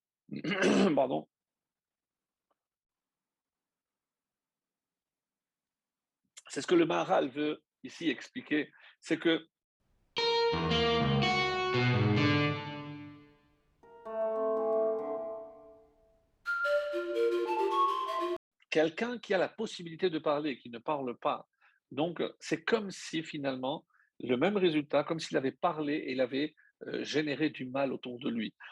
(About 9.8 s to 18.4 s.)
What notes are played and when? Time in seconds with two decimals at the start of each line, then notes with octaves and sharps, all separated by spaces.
10.18 A#4
10.53 E2
10.71 A#3
11.00 C#2
11.23 F#4
11.74 B2
11.94 G#2
12.16 D3
13.83 A#4
14.05 A3
14.21 C#5
14.36 C4
14.57 E3
14.72 A#3
14.99 D3
16.47 F6
16.64 D5
16.93 F4
17.14 A#4
17.31 F4
17.47 A5
17.58 G4
17.71 C#6
17.88 C6
18.07 E5
18.20 F4